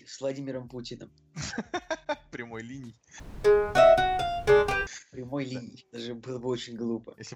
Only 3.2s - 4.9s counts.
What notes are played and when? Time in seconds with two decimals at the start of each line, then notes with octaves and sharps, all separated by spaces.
3.44 G#3
3.75 F#4 D#5 E5
3.98 F#4
4.19 F5
4.47 G#3 D4
4.68 G4 B4